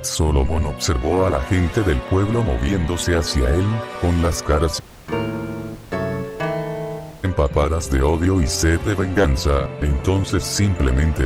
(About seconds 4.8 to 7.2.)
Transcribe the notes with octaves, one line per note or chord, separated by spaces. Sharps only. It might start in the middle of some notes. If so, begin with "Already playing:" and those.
D#2 A2 F3 A#4
C2 F#2 A4 C#5 E5
D#3 E3 A3